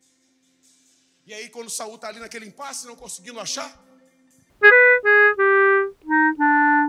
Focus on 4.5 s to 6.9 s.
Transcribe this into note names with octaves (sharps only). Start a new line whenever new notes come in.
G#4
B4
G#4
G4
D#4
D4